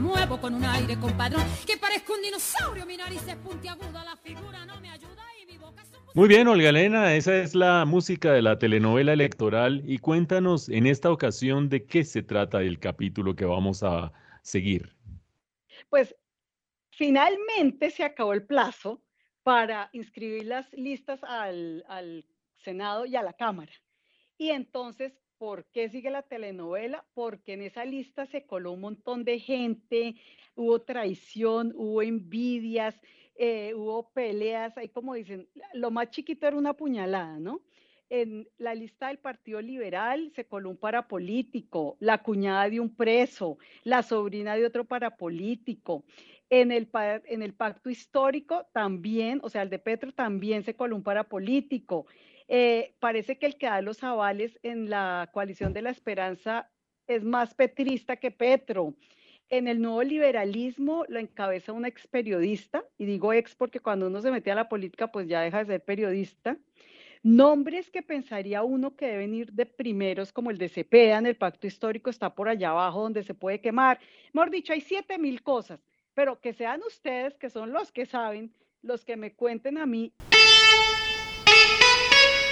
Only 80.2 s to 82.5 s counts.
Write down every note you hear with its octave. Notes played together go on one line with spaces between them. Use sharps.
A4
G#4
A4
B4
C#5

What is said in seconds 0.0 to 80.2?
muevo con un aire compadrón, que parezco un dinosaurio, mi nariz es puntiaguda, la figura no me ayuda Muy bien, Olga Elena, esa es la música de la telenovela electoral y cuéntanos en esta ocasión de qué se trata el capítulo que vamos a seguir. Pues finalmente se acabó el plazo para inscribir las listas al, Senado y a la Cámara. Y entonces, ¿por qué sigue la telenovela? Porque en esa lista se coló un montón de gente, hubo traición, hubo envidias, eh, hubo peleas, ahí como dicen, lo más chiquito era una puñalada, ¿no? En la lista del Partido Liberal se coló un parapolítico, la cuñada de un preso, la sobrina de otro parapolítico. En el, en el pacto histórico también, o sea, el de Petro también se coló un parapolítico. Eh, parece que el que da los avales en la coalición de la esperanza es más petrista que Petro. En el nuevo liberalismo lo encabeza un ex periodista, y digo ex porque cuando uno se mete a la política, pues ya deja de ser periodista. Nombres que pensaría uno que deben ir de primeros, como el de Cepeda en el pacto histórico, está por allá abajo donde se puede quemar. Mejor dicho, hay siete mil cosas pero que sean ustedes, que son los que saben, los que me cuenten a mí